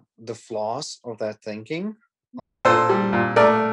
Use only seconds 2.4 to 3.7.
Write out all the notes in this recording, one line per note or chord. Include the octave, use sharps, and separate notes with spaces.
A#2 A4 C5
G3
A#2
A3 A#4 D5